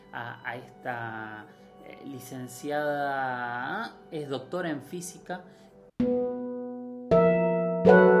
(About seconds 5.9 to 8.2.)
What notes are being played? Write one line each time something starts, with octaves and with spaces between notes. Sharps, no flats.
B3
F3 A#4 E5
F#3 A4 B4 C#5 F#5